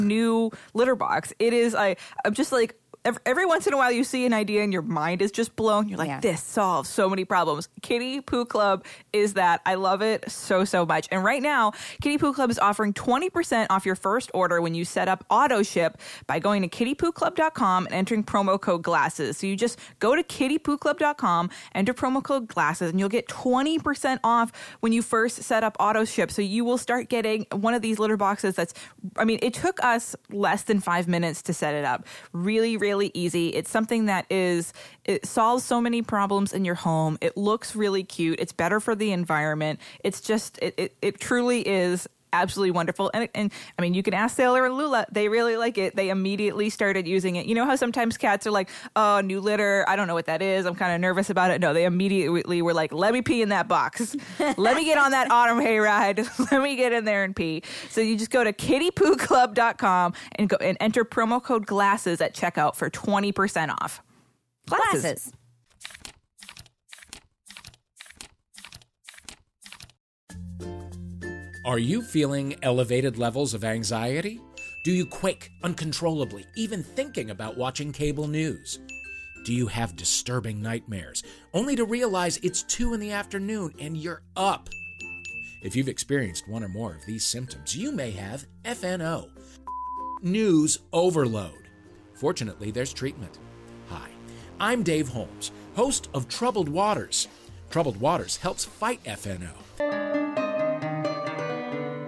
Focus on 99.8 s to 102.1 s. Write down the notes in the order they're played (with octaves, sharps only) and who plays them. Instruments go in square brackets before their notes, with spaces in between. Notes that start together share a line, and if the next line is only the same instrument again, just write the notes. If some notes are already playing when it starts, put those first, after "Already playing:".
Already playing: [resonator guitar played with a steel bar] D4 D5
G#3
D4
C4 D#5
D#3
D#3
D#3 D5
D#3
B4
B3
D3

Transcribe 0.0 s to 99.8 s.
a new litter box. It is, I, I'm just like, every, every, once in a while you see an idea and your mind is just blown. You're like, yeah. this solves so many problems. Kitty Poo Club is that. I love it so, so much. And right now, Kitty Poo Club is offering 20% off your first order when you set up auto ship by going to kittypooclub.com and entering promo code glasses. So you just go to kittypooclub.com, enter promo code glasses, and you'll get 20% off when you first set up auto ship. So you will start getting one of these litter boxes that's, I mean, it took us less than five minutes to set it up. Really, really really easy. It's something that is it solves so many problems in your home. It looks really cute. It's better for the environment. It's just it it, it truly is absolutely wonderful. And, and I mean, you can ask Sailor and Lula. They really like it. They immediately started using it. You know how sometimes cats are like, oh, new litter. I don't know what that is. I'm kind of nervous about it. No, they immediately were like, let me pee in that box. let me get on that autumn hayride. let me get in there and pee. So you just go to kittypooclub.com and go and enter promo code glasses at checkout for 20% off. Glasses. glasses. Are you feeling elevated levels of anxiety? Do you quake uncontrollably, even thinking about watching cable news? Do you have disturbing nightmares, only to realize it's 2 in the afternoon and you're up? If you've experienced one or more of these symptoms, you may have FNO, news overload. Fortunately, there's treatment. Hi, I'm Dave Holmes, host of Troubled Waters. Troubled Waters helps fight FNO